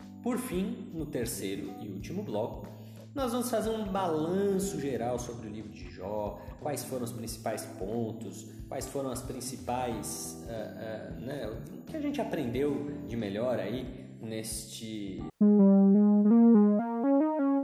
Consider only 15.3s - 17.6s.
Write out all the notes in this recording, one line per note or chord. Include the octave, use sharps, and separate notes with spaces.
G#3
G3
G#3
G#3
A#3
G#3
A#3
C#4
D#4
C#4